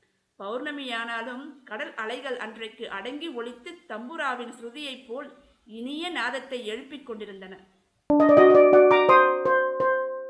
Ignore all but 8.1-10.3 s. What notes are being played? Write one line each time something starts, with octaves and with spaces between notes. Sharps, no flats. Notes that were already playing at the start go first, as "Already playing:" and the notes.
Already playing: D4
D#5
D5
F#4 D#5
D#5
D5
F#4 D5 F#5
A#5 D6
C5 C6 D#6
C5
C5